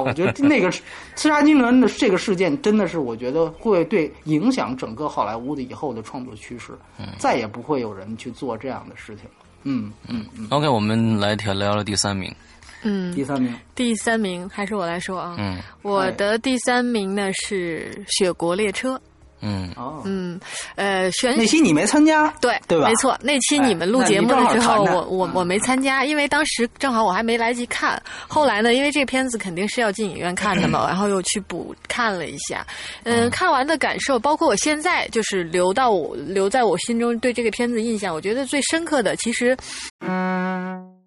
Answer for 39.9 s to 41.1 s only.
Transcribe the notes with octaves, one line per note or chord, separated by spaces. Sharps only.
F#3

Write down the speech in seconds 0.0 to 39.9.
我觉得那个刺杀金正恩的这个事件真的是，我觉得会对影响整个好莱坞的以后的创作趋势，再也不会有人去做这样的事情了。嗯嗯嗯，OK，我们来聊聊聊第三名。嗯，第三名，第三名还是我来说啊。嗯我的第三名呢是《雪国列车》。嗯哦，嗯，呃，选那期你没参加，对对吧没错，那期你们录节目的时候，我我嗯我没参加，因为当时正好我还没来及看。后来呢，因为这片子肯定是要进影院看的嘛，然后又去补看了一下。嗯，看完的感受，包括我现在就是留到我留在我心中对这个片子印象，我觉得最深刻的其实